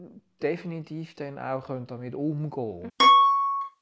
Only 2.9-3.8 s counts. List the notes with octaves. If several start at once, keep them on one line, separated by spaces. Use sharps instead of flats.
C#6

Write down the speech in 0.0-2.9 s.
definitiv dann auch können damit umgehen können.